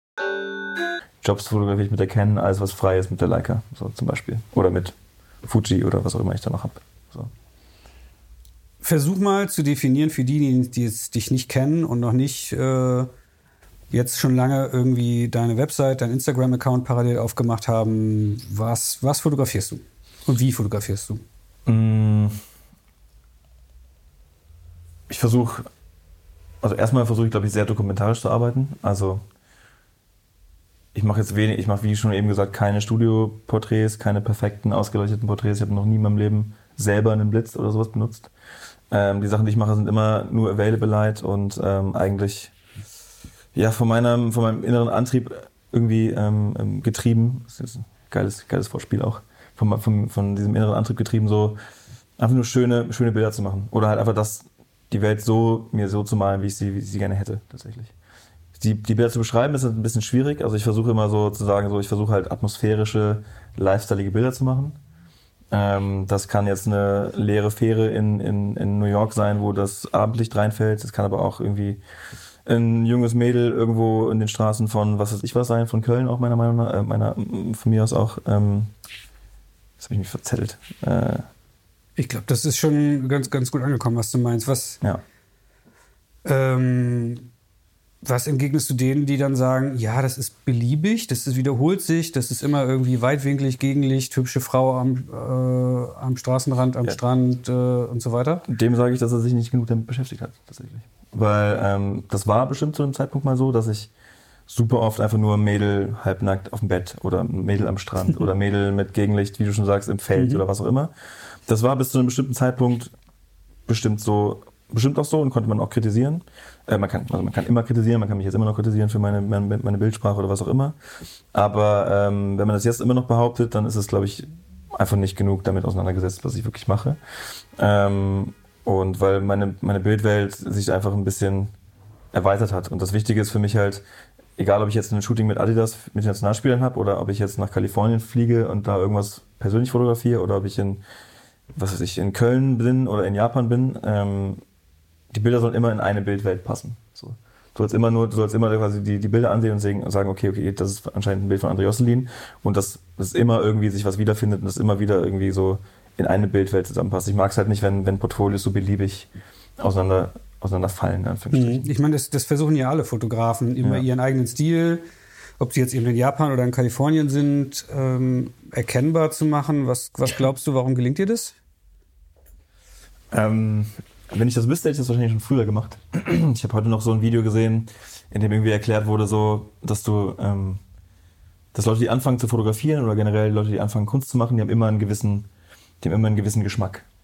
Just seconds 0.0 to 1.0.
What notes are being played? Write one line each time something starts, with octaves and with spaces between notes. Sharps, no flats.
G3 C#4 A4 F#6 G6
F4 F#6 G#6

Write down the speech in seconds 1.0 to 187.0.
Jobs fotografiere ich mit der Canon, alles was frei ist mit der Leica, so zum Beispiel. Oder mit Fuji oder was auch immer ich da noch habe. So. Versuch mal zu definieren für die, die, die jetzt dich nicht kennen und noch nicht äh, jetzt schon lange irgendwie deine Website, dein Instagram-Account parallel aufgemacht haben. Was, was fotografierst du? Und wie fotografierst du? Mm. Ich versuche, also erstmal versuche ich, glaube ich, sehr dokumentarisch zu arbeiten. Also ich mache jetzt wenig, ich mache, wie schon eben gesagt, keine Studioporträts, keine perfekten, ausgeleuchteten Porträts. Ich habe noch nie in meinem Leben selber einen Blitz oder sowas benutzt. Ähm, die Sachen, die ich mache, sind immer nur Available Light und ähm, eigentlich ja von meinem, von meinem inneren Antrieb irgendwie ähm, ähm, getrieben. Das ist ein geiles, geiles Vorspiel auch. Von, von, von diesem inneren Antrieb getrieben, so einfach nur schöne, schöne Bilder zu machen. Oder halt einfach das, die Welt so, mir so zu malen, wie ich sie, wie ich sie gerne hätte, tatsächlich. Die, die Bilder zu beschreiben ist ein bisschen schwierig. Also ich versuche immer so zu sagen, so ich versuche halt atmosphärische, lifestyleige Bilder zu machen. Ähm, das kann jetzt eine leere Fähre in, in, in New York sein, wo das Abendlicht reinfällt. Das kann aber auch irgendwie ein junges Mädel irgendwo in den Straßen von, was weiß ich was sein, von Köln auch meiner Meinung nach, äh, meiner, von mir aus auch. Ähm, jetzt habe ich mich verzettelt. Äh, Ich glaube, das ist schon ganz, ganz gut angekommen, was du meinst. Was, ja. ähm, was entgegnest du denen, die dann sagen, ja, das ist beliebig, das ist, wiederholt sich, das ist immer irgendwie weitwinklig, Gegenlicht, hübsche Frau am, äh, am Straßenrand, am Ja. Strand äh, und so weiter? Dem sage ich, dass er sich nicht genug damit beschäftigt hat, tatsächlich. Weil ähm, das war bestimmt zu einem Zeitpunkt mal so, dass ich super oft einfach nur Mädel halbnackt auf dem Bett oder Mädel am Strand oder Mädel mit Gegenlicht, wie du schon sagst, im Feld Mhm. oder was auch immer. Das war bis zu einem bestimmten Zeitpunkt bestimmt so, bestimmt auch so und konnte man auch kritisieren. Äh, man, kann, also man kann immer kritisieren, man kann mich jetzt immer noch kritisieren für meine, meine, meine Bildsprache oder was auch immer. Aber ähm, wenn man das jetzt immer noch behauptet, dann ist es, glaube ich, einfach nicht genug damit auseinandergesetzt, was ich wirklich mache. Ähm, und weil meine, meine Bildwelt sich einfach ein bisschen erweitert hat. Und das Wichtige ist für mich halt, egal ob ich jetzt ein Shooting mit Adidas, mit Nationalspielern habe oder ob ich jetzt nach Kalifornien fliege und da irgendwas persönlich fotografiere oder ob ich in, was weiß ich, in Köln bin oder in Japan bin, ähm, die Bilder sollen immer in eine Bildwelt passen. So. Du sollst immer nur, du sollst immer quasi die, die Bilder ansehen und sagen, okay, okay, das ist anscheinend ein Bild von André Josselin und dass das immer irgendwie sich was wiederfindet und das immer wieder irgendwie so in eine Bildwelt zusammenpasst. Ich mag es halt nicht, wenn, wenn Portfolios so beliebig auseinander, auseinanderfallen, in Anführungsstrichen. Ich meine, das, das versuchen ja alle Fotografen, immer Ja. ihren eigenen Stil, ob sie jetzt eben in Japan oder in Kalifornien sind, ähm, erkennbar zu machen. Was, was glaubst du, warum gelingt dir das? Ähm, wenn ich das wüsste, hätte ich das wahrscheinlich schon früher gemacht. Ich habe heute noch so ein Video gesehen, in dem irgendwie erklärt wurde, so, dass du, ähm, dass Leute, die anfangen zu fotografieren oder generell Leute, die anfangen Kunst zu machen, die haben immer einen gewissen, die haben immer einen gewissen Geschmack.